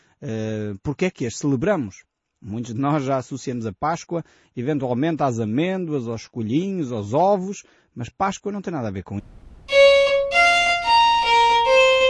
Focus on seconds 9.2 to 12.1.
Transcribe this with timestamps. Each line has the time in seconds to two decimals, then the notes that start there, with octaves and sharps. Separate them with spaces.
9.70 C#5
10.32 F5
10.83 A#5
11.24 A#4
11.67 C5